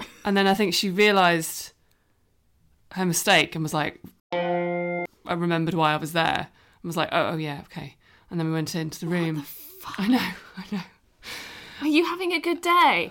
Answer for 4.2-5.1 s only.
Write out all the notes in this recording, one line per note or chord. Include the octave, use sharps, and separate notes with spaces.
F3 F5
F#5
F5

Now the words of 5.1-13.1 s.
I remembered why I was there and was like, "Oh, oh yeah, okay." And then we went into the room. I know, I know. Are you having a good day?